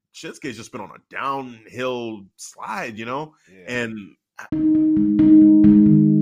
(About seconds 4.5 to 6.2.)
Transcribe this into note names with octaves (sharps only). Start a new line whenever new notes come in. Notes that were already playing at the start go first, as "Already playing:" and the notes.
D#4
D#4
G#3
D#4
G#3
G#3
D#3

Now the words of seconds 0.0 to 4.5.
Shinsuke's just been on a downhill slide, you know, yeah. and